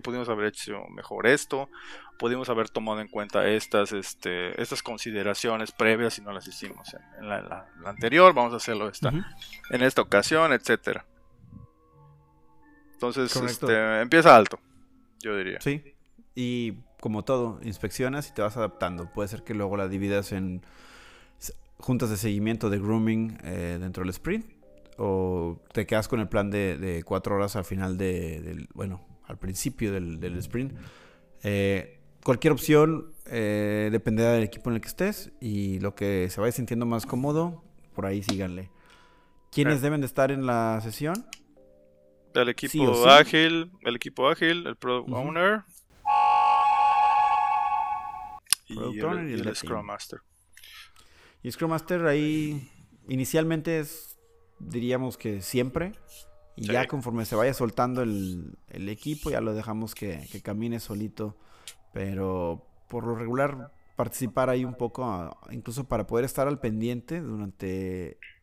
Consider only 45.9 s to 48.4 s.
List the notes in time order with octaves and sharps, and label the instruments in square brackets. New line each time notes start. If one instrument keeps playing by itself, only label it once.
[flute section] F#5 G#5 A5 C#6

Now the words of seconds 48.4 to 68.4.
y, el, Scrum Master. Y Scrum Master ahí inicialmente es, diríamos que siempre, y ya conforme se vaya soltando el, equipo, ya lo dejamos que, camine solito, pero por lo regular participar ahí un poco, incluso para poder estar al pendiente durante